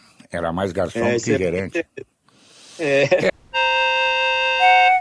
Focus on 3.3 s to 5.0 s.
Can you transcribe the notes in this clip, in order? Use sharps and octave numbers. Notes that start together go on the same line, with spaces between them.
C5 A#5
F#5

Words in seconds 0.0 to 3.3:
Era mais garçom é, do que gerente. É é.